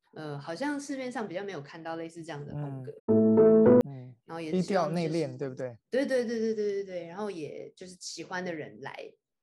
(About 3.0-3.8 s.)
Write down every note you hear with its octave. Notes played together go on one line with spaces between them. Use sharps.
A2 A3 A4
E3 A3 A4
B2 B3 B4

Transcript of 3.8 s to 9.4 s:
嗯。然后也低调内敛，对不对？对对对对对对对。然后也就是喜欢的人来，